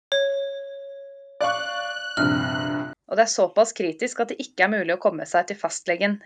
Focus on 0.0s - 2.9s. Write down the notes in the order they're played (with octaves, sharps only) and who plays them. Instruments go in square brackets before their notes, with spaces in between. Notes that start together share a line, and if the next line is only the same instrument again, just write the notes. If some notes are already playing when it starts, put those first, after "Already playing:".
[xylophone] C#5
[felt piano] D5 F5 C#6 [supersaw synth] F#6
[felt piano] A#1 G2 C3 [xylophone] F6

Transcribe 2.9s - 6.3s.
og det er såpass kritisk at det ikke er mulig å komme seg til fastlegen